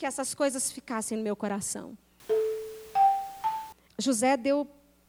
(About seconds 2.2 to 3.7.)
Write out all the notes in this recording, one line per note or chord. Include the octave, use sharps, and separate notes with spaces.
A4
G5
A5